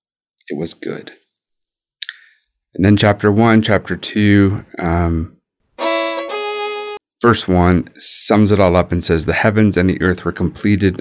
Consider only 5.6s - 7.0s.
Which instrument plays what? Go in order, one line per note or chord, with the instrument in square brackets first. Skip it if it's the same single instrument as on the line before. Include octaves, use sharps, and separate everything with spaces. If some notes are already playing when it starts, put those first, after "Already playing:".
[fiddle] E4 C#5
G#4